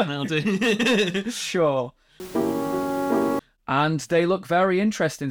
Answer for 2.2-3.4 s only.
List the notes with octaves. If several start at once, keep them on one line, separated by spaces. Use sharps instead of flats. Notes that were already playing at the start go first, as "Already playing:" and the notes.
Already playing: F#3
A#3 C#4 E4 G4
F#3
A#3 E4 G4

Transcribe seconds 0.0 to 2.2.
That'll do. Sure.